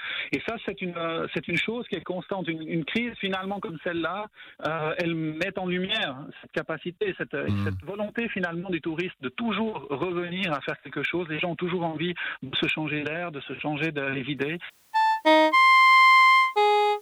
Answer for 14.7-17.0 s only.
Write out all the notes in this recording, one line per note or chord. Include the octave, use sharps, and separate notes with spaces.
A5
D#4
C6
G#4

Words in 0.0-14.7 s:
Et ça, c'est une, euh, c'est une chose qui est constante. Une, une crise, finalement, comme celle-là, euh, elle met en lumière cette capacité, cette, mmh. cette volonté, finalement, du touriste de toujours revenir à faire quelque chose. Les gens ont toujours envie de se changer l'air, de se changer de les idées.